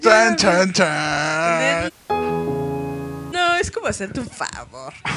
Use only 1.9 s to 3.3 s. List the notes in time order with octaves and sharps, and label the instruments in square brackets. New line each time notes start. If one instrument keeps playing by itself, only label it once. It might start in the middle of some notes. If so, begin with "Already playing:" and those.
[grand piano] E2 G#4 G#5
E3
C#3